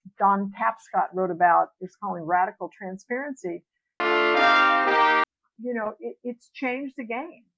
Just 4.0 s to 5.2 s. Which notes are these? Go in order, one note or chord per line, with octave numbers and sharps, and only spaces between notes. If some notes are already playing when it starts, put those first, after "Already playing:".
Already playing: A3 D4 F4
C4 D#4 G4 F5
A#3 D#4 G4